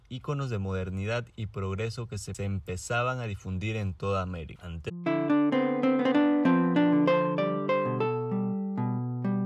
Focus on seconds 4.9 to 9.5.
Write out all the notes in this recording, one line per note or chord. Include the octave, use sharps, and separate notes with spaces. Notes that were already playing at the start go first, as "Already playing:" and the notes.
Already playing: F3
D3 E4
D4
B3 C4
C4
B3
C4
D4
F3 C4
D4
D3
C5
G3 D5
C5
B2
A4
G3
B2
G3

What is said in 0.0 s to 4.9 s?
íconos de modernidad y progreso que se empezaban a difundir en toda América. Ante